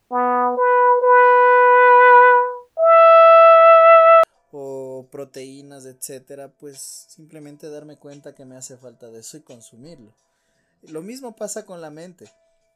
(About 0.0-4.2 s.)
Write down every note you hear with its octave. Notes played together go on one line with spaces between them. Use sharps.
B3
B4
B4
E5